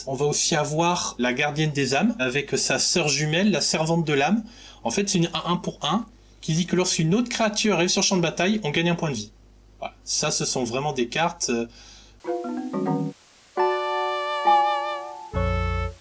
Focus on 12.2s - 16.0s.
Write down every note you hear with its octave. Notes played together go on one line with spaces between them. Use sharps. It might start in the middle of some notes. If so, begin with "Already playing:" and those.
E4 F4 B4 F5
B3 D#4
C4
E3 G3 G#3 C#4 F#4
D#3 E3 G3 C4 C#4 F#5
F#4 D5 F#5 A5
F4 G#5 D6
A#1 F2 A4 C#5